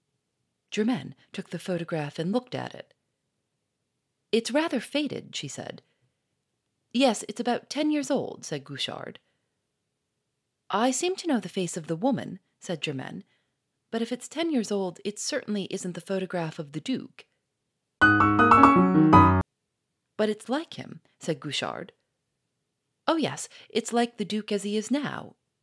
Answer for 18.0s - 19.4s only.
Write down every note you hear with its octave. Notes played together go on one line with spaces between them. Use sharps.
G#2 D#6 F#6
G#2 C#6 E6
A#3 D#6 F#6
C#6 E6
C#4
C#6 E6
F#3
D#3
F#2 B5 D#6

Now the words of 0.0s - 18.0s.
Germaine took the photograph and looked at it. It's rather faded, she said. Yes, it's about ten years old, said Guerchard. I seem to know the face of the woman, said Germaine, but if it's ten years old, it certainly isn't the photograph of the Duke.